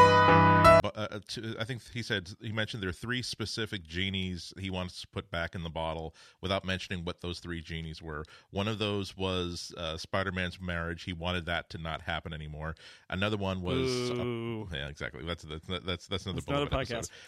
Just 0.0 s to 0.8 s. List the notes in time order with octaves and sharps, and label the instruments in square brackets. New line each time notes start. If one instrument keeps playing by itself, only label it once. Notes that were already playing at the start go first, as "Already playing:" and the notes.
Already playing: [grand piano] G2 E3 B4 D#5 B5
G2 E3
E5 E6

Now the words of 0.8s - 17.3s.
Uh, two, I think he said he mentioned there are three specific genies he wants to put back in the bottle without mentioning what those three genies were. One of those was uh, Spider-Man's marriage. He wanted that to not happen anymore. Another one was. Boo. yeah, exactly. That's that's that's that's another That's not a podcast.